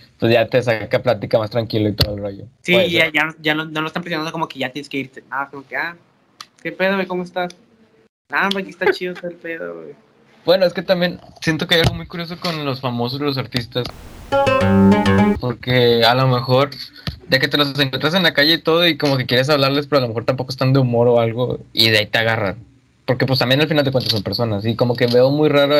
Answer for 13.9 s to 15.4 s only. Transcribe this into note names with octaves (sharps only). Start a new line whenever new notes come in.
C#4
C4
G2
G#3
G2
G#3